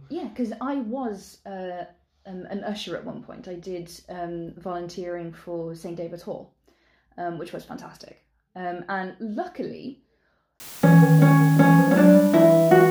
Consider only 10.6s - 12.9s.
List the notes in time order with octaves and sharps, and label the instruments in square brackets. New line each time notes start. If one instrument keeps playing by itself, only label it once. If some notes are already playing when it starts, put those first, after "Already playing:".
[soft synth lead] E3 [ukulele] C#4
[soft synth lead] D#3
[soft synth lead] D#3 [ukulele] C#4
[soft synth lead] D#3
[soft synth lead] E3 [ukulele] C#4
[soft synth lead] F3
[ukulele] C#4
[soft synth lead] F#3 [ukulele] D4
[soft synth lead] G3
[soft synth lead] E3 [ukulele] E4
[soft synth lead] E3
[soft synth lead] E3 [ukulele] F#4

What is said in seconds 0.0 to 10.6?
Yeah, because I was uh, um, an usher at one point. I did um, volunteering for St David's Hall, um, which was fantastic. Um, and luckily,